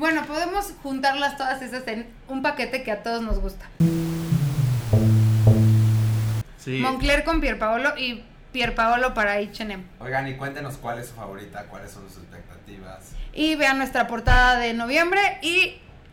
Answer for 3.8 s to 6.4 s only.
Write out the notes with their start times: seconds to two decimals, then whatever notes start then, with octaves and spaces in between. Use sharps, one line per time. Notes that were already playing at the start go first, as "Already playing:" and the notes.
Already playing: E3
4.31 C3
4.40 D3
4.57 B2
4.76 A2
4.93 A2
5.47 A2